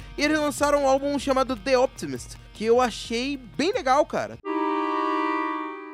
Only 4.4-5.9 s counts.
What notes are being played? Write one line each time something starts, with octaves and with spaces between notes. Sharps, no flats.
D#4 E4 F#4 G4